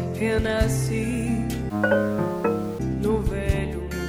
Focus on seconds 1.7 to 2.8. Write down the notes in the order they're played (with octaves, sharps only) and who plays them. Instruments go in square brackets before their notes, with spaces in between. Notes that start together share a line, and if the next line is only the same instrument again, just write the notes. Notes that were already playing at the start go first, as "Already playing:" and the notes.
Already playing: [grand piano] G#2
[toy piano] C5
[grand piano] G#3 [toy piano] C#5
[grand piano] F3
[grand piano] G#2 [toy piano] A#4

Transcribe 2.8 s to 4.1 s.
no velho